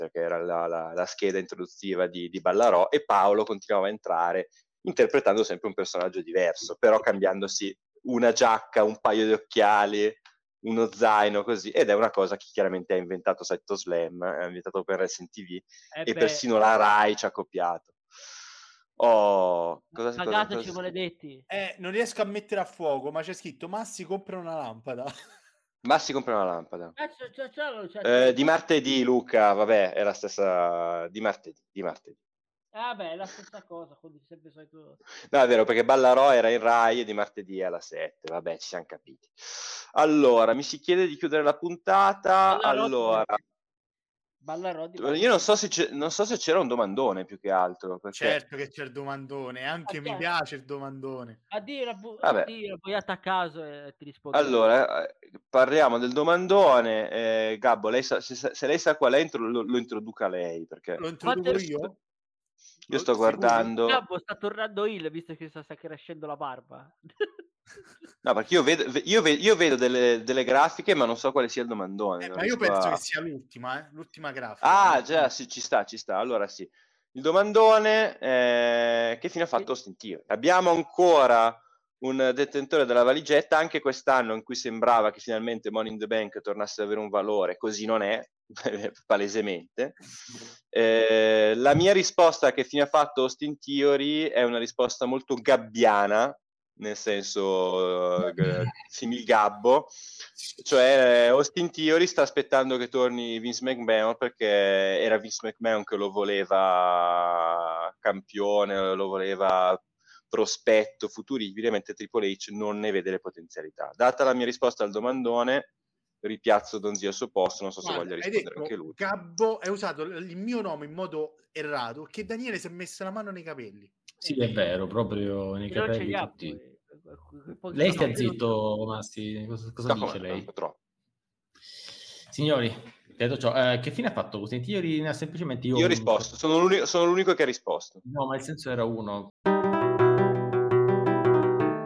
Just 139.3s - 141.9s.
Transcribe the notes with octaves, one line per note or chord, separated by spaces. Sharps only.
G3 D#4
G3
E4
B2
B2 E4
G3
G3
B2
B2
G3
G3 E4
B2
D#4
B2
D#3 A3